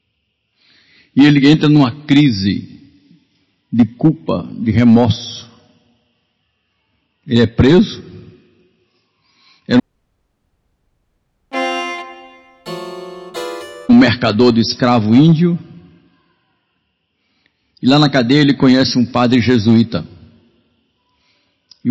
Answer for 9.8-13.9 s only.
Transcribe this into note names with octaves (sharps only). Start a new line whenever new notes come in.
C4 F4
F3 F#3 A3 A4
E4 F4 G#4 B4 D5 E5
D5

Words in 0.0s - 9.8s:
E ele entra numa crise de culpa, de remorso. Ele é preso. Era